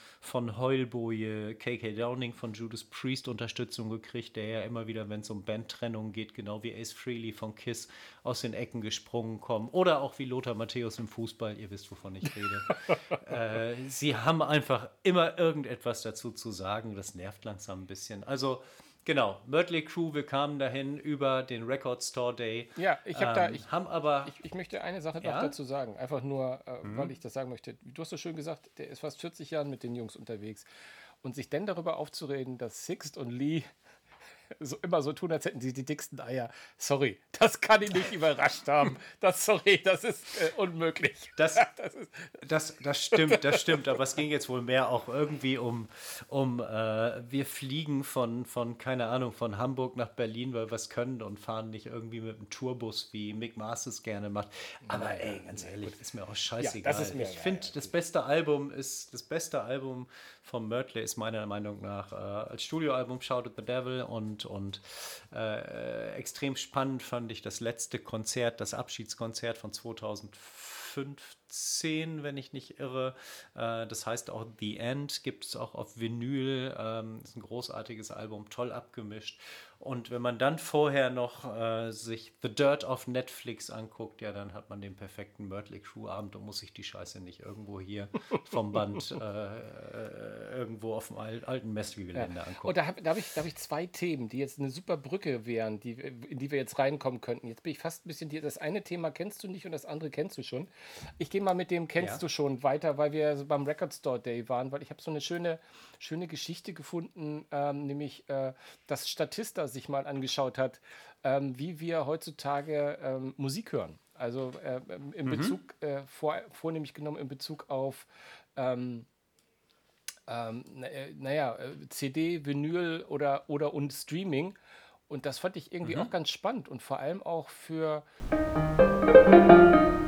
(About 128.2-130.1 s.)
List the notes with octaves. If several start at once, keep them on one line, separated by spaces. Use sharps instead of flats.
D#4
D#3
G3 C5
D#4
A#4
C5
G3
F4
F3 F4
D#4